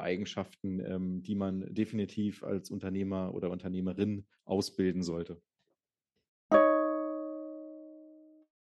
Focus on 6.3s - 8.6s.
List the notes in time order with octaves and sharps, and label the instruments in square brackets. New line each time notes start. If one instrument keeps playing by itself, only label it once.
[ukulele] D#4 C#5